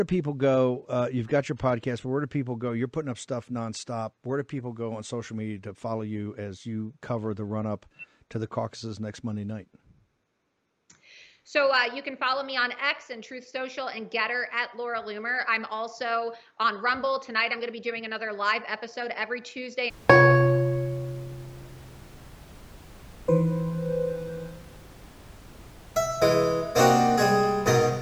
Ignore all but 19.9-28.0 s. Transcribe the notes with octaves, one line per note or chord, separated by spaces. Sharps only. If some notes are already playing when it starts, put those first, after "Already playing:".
C3 F4 C#5
D#3 E3 B4 C5
E5
E3 G#3
A#3 C4 D4 D#4 F#4 G4
G3 G#3 G#4
G#2 B2 D#3 D#5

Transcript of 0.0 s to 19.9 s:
people go? Uh, you've got your podcast, but where do people go? You're putting up stuff nonstop. Where do people go on social media to follow you as you cover the run up to the caucuses next Monday night? So uh, you can follow me on X and Truth Social and Gettr at Laura Loomer. I'm also on Rumble. Tonight I'm going to be doing another live episode every Tuesday